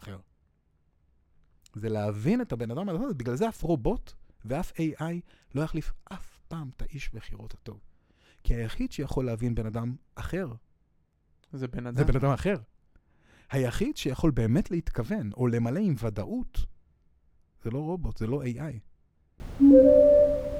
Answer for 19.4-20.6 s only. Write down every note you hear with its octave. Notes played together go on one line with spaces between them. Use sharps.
C#4
C5
D5